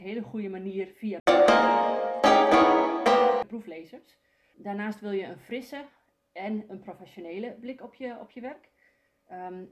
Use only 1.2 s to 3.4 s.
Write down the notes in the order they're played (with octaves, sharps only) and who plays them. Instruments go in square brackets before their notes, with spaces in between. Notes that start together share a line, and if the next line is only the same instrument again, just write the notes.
[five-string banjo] C4 F4 D5 F#5
A#3 G#4 A#4 C5 D#5
C#4 D#4 G4 G#4 G5
B3 E4 G#4 A#4 C#5
A#3 B3 G4 C5 A#5